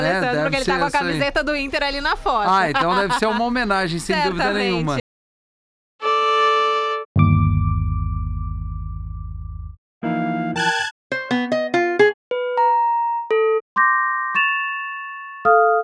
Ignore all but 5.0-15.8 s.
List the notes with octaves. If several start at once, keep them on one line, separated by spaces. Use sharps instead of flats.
A4 D5
G1 D#2 D6
E3 F3 A#3 D#4 E4 F5
A#4 G5 A5 F#6 G#6
C5
B3
D#5
F4
G#4
B4
A#5
A4
C6 D6 G6 A#6
C#6 A6 E7 F7
A4 F5 D#6 F6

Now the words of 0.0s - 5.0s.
Alessandro, Deve porque ele tá com a camiseta do Inter ali na foto. Ah, então deve ser uma homenagem, sem dúvida nenhuma.